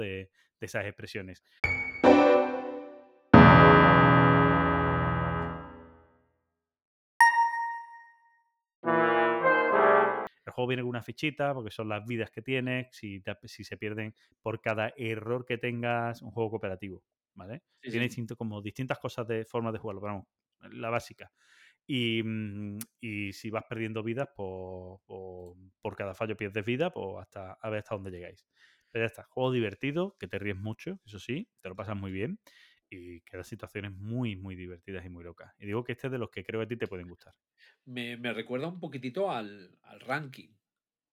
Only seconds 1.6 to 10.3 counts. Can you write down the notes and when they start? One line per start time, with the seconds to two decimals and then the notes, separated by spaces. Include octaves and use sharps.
1.64 C#7
2.04 C4 D4 F#4 B4 D5 G5
3.33 B1 E2 C#3
7.20 A#5
8.85 A#2 E3
9.42 D#2 C5
9.71 C2 C3 G3 A3 E4 G#4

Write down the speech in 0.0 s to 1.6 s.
De, de esas expresiones.